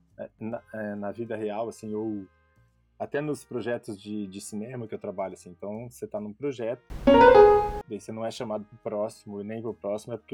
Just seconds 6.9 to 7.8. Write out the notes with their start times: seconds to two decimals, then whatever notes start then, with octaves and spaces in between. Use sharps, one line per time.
7.07 C#4
7.14 A#4
7.21 B4
7.28 C5
7.35 G#4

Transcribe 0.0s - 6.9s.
é, na, é, na vida real, assim, eu até nos projetos de, de cinema que eu trabalho, assim, então você está num projeto,